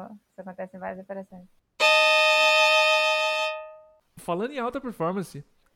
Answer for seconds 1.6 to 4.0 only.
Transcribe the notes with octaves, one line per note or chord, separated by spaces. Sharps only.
D#5 A5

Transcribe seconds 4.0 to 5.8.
Falando em alta performance,